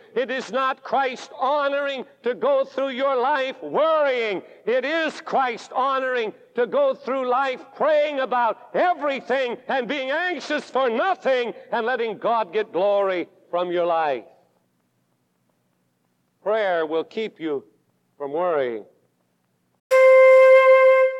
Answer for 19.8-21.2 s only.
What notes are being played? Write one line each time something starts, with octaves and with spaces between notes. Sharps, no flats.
C5